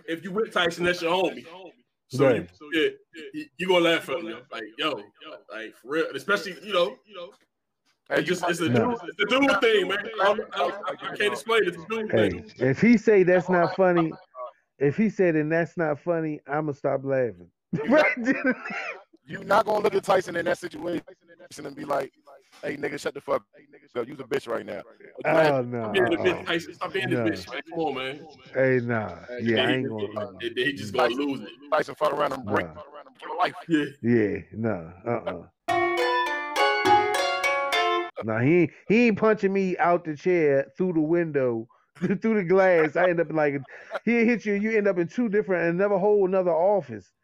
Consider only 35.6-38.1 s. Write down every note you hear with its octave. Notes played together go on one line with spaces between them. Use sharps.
F4 F#4
B4 F5 A5
D4
G#4 C#5 F#5
F#4 G#4
C#5 F5
C#4
F4 A4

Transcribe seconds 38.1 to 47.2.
no, he ain't, he ain't punching me out the chair through the window, through the glass. I end up like he hit you, you end up in two different, and never hold another office.